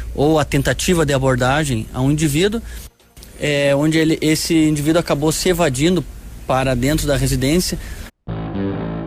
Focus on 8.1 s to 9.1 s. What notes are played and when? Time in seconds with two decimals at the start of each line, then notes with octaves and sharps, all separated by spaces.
8.28 A1
8.54 G2
8.70 A1